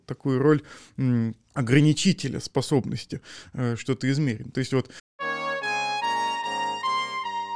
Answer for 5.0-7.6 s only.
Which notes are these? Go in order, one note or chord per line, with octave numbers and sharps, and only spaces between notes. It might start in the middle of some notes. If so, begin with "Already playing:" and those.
D#3 A#3 C#4 C#5
C#3 G#3 C4 G#5
A#2 G#3 C#4 A#5
G#2 D#3 A#3 C#4 A#5
C3 G3 A#3 C6
G2 A#5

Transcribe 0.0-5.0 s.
такую роль ограничителя способности э, что-то измерить. То есть вот